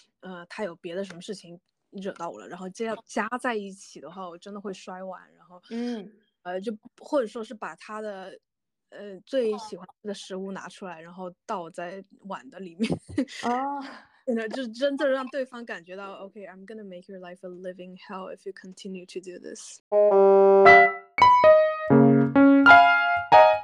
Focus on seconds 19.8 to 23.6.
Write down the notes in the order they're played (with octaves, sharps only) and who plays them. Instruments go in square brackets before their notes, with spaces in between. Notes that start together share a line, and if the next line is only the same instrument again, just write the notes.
[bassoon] G#3
G3
[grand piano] F5 E6 B6
[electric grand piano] B5 C#7
D#5
C#3 A#3
C#4
F5 G#5 B5 F6
D#5 F#5 G#5 A#5